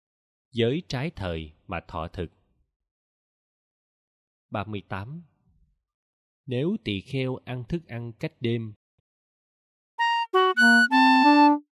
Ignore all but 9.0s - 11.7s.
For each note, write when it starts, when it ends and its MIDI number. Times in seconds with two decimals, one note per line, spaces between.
9.99 10.23 82
10.33 10.51 66
10.57 10.81 58
10.57 10.85 90
10.91 11.24 60
10.91 11.47 81
11.24 11.53 62